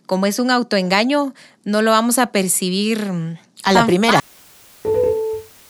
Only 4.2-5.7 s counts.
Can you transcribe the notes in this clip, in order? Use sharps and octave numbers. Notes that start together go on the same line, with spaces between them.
A4
B4
A4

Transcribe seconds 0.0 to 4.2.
Como es un autoengaño, no lo vamos a percibir a la primera.